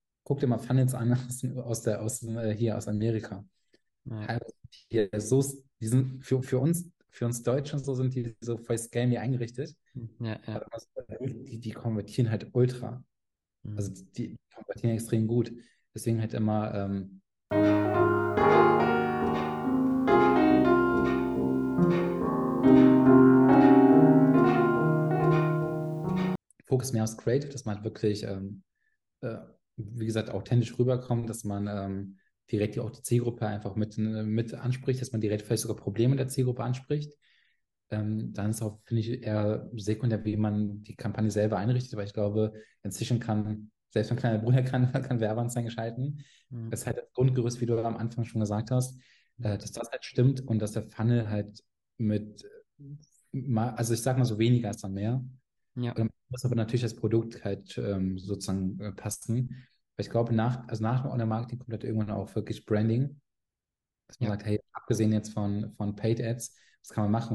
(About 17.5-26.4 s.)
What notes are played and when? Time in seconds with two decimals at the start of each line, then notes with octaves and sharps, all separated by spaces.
17.51 G#2 D#4
17.85 F#4
17.94 G#2 F4
18.37 D#2 G#4
18.44 A#4
18.52 F4 G#4
18.79 A#3 F#4 A#4
19.22 D#2
19.65 C4
20.08 C2 F4 G#4
20.36 D#4 F#4
20.50 C2
20.65 F4
20.93 C2
21.36 C2
21.78 F3
22.21 D#2
22.63 C3 D#4
23.06 C3 F4
23.49 C#4 D#4 F#4
23.91 D#3
24.34 A#3 F4
24.44 F#4
24.54 F4
24.76 D#3
25.11 F#4
25.19 D#3 F4
25.61 D#3
26.04 F#3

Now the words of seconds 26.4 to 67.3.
Fokus mehr aufs Creative, dass man halt wirklich, ähm, äh, wie gesagt, authentisch rüberkommt, dass man ähm, direkt auch die Zielgruppe einfach mit, mit anspricht, dass man direkt vielleicht sogar Probleme der Zielgruppe anspricht. Ähm, dann ist auch, finde ich, eher sekundär, wie man die Kampagne selber einrichtet, weil ich glaube, inzwischen kann, selbst mein kleiner Bruder kann, kann Werbeanzeigen schalten. Mhm. Das ist halt das Grundgerüst, wie du am Anfang schon gesagt hast, äh, dass das halt stimmt und dass der Funnel halt mit, also ich sag mal so weniger als dann mehr. Ja. Und muss aber natürlich das Produkt halt ähm, sozusagen äh, passen. Weil ich glaube, nach, also nach dem Online-Marketing kommt halt irgendwann auch wirklich Branding. Dass man ja. sagt, hey, abgesehen jetzt von, von Paid Ads, was kann man machen?